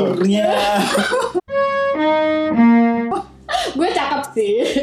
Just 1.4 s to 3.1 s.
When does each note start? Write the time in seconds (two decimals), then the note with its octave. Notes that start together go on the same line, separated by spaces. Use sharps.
1.51 C#5
1.96 D#4
2.53 A#3